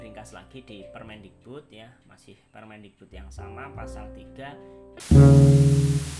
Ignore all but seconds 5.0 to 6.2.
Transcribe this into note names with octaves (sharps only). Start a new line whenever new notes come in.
D#2 C#3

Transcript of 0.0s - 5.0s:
ringkas lagi di Permendikbud ya, masih Permendikbud yang sama pasal 3